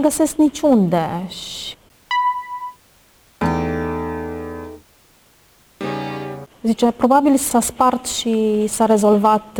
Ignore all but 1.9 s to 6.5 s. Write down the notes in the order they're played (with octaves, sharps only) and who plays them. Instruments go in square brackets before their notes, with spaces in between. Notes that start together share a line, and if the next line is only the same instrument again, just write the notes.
[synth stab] B5
[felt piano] E2 [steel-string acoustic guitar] A3 D#4 G4
[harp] E2 C#3 B3 [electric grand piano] G3 [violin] C#4 [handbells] D#4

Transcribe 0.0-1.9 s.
găsesc niciunde. Și